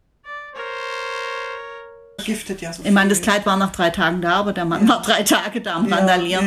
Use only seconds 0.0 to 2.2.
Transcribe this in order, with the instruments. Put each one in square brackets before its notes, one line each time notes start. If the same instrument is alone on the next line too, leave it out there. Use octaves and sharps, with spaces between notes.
[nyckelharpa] D5
[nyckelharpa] A#4 C#5 [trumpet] C5